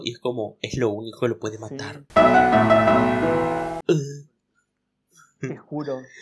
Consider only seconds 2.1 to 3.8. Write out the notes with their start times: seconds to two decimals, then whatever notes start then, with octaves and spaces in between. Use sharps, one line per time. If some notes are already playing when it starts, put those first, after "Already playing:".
2.16 B1 E5
2.34 F#5
2.52 A2 E5
2.70 E5
2.87 B1 E5
3.22 E3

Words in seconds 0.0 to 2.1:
Y es como, es lo único que lo puede matar.